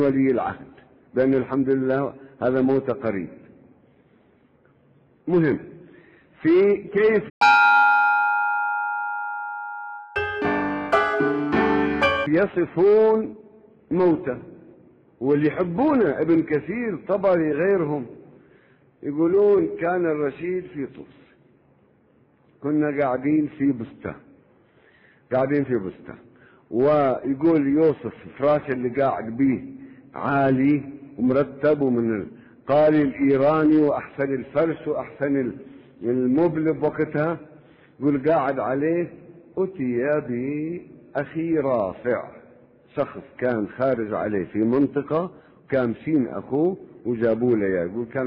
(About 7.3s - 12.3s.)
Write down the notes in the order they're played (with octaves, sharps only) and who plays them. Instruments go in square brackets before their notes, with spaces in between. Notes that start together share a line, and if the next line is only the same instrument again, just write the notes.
[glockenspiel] G#5 A#5 F6 G6 D#7
[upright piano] G#4 G6 E7
G1 D4
G#4 E5 G5 D6 E6 F#6
D3
D2 D3 G3 A3
C#5 D6 G6 D7 F#7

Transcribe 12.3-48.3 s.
يصفون موته؟ واللي يحبونه ابن كثير طبري غيرهم يقولون كان الرشيد في طوس. كنا قاعدين في بستان قاعدين في بستان ويقول يوسف الفراش اللي قاعد به عالي ومرتب ومن القالي الإيراني وأحسن الفرش وأحسن المبل بوقتها يقول قاعد عليه أتي بأخي رافع. شخص كان خارج عليه في منطقة كان سين أخوه وجابوا له يقول كان